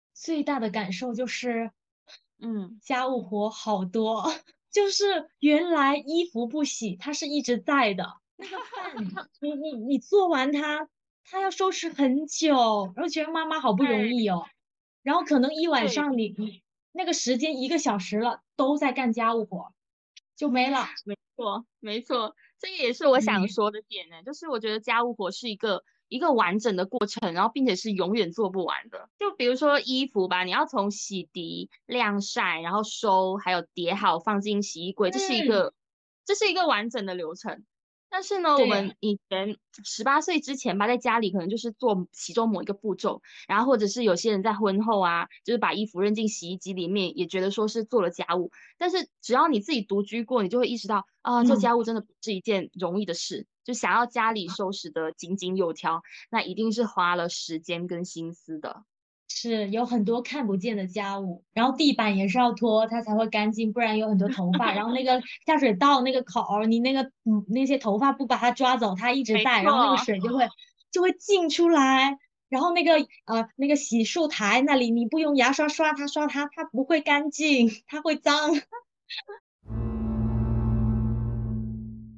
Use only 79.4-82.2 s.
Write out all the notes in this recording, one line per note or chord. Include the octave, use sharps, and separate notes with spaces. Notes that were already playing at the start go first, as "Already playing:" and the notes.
A1 D2 A#2 A3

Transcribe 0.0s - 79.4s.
最大的感受就是，嗯，家务活好多，就是原来衣服不洗，它是一直在的。那个饭，你你你做完它。他要收拾很久，然后觉得妈妈好不容易哦，然后可能一晚上你你那个时间一个小时了，都在干家务活，就没了。没错，没错，这个也是我想说的点呢，就是我觉得家务活是一个一个完整的过程，然后并且是永远做不完的。就比如说衣服吧，你要从洗涤、晾晒，然后收，还有叠好放进洗衣柜，这是一个这是一个完整的流程。但是呢，我们以前十八岁之前吧，在家里可能就是做其中某一个步骤，然后或者是有些人在婚后啊，就是把衣服扔进洗衣机里面，也觉得说是做了家务。但是只要你自己独居过，你就会意识到啊，做家务真的不是一件容易的事。就想要家里收拾得井井有条，那一定是花了时间跟心思的。是有很多看不见的家务，然后地板也是要拖它才会干净，不然有很多头发。然后那个下水道那个口，你那个嗯那些头发不把它抓走，它一直在，然后那个水就会就会进出来。然后那个呃那个洗漱台那里，你不用牙刷刷它刷它，它不会干净，它会脏。